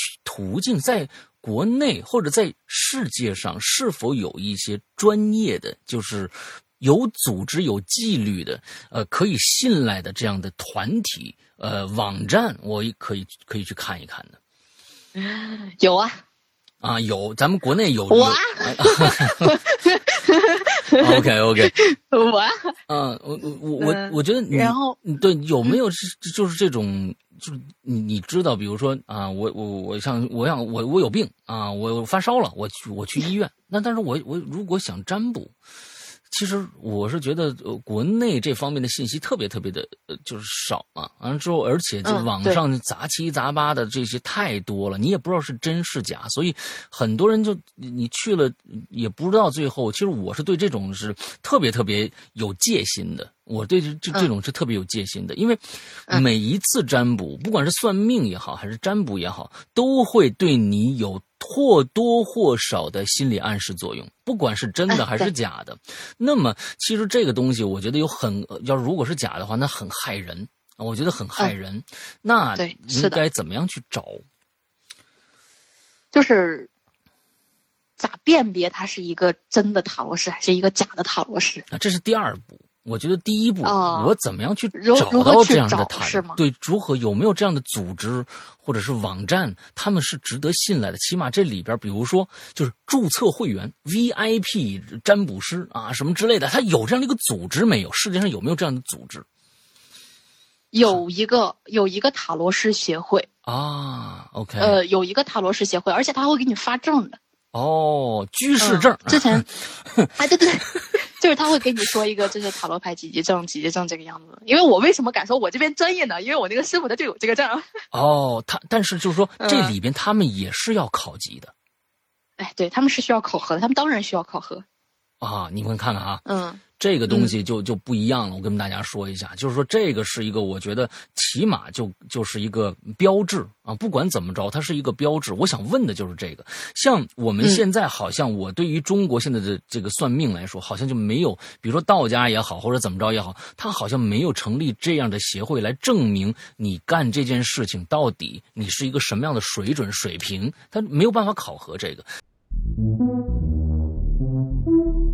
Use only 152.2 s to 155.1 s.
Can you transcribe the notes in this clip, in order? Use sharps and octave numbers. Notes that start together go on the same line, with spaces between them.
D#1
A1
A2
B3
A#1
D#2
D1
C3
F1
E4
D1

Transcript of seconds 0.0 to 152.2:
途径在？国内或者在世界上是否有一些专业的，就是有组织、有纪律的，呃，可以信赖的这样的团体，呃，网站，我可以可以去看一看的。有啊，啊，有，咱们国内有。我。OK OK。我。嗯，我我我我我觉得，然后对有没有是就是这种，就是你你知道，比如说啊，我我我像我想我我有病啊，我发烧了，我去我去医院，那但是我我如果想占卜。其实我是觉得，呃，国内这方面的信息特别特别的，呃，就是少嘛。完了之后，而且就网上杂七杂八的这些太多了，你也不知道是真是假，所以很多人就你去了也不知道最后。其实我是对这种是特别特别有戒心的。我对这这这种是特别有戒心的，因为每一次占卜，不管是算命也好，还是占卜也好，都会对你有或多或少的心理暗示作用，不管是真的还是假的。那么，其实这个东西，我觉得有很要如果是假的话，那很害人，我觉得很害人。那应该怎么样去找？就是咋辨别它是一个真的塔罗师还是一个假的塔罗师？啊，这是第二步。我觉得第一步，我怎么样去找到这样的塔？对，如何有没有这样的组织或者是网站，他们是值得信赖的？起码这里边，比如说就是注册会员 VIP 占卜师啊，什么之类的，他有这样的一个组织没有？世界上有没有这样的组织？有一个，有一个塔罗师协会啊。OK，呃，有一个塔罗师协会，而且他会给你发证的。哦，居士证。之前，啊，对对。就是他会给你说一个，这是塔罗牌几级证，几级证这个样子。因为我为什么敢说我这边专业呢？因为我那个师傅他就有这个证。哦，他但是就是说这里边他们也是要考级的。哎，对他们是需要考核的，他们当然需要考核。啊，你们看看啊。嗯。这个东西就就不一样了，我跟大家说一下，就是说这个是一个，我觉得起码就就是一个标志啊，不管怎么着，它是一个标志。我想问的就是这个，像我们现在好像我对于中国现在的这个算命来说，好像就没有，比如说道家也好，或者怎么着也好，他好像没有成立这样的协会来证明你干这件事情到底你是一个什么样的水准水平，他没有办法考核这个。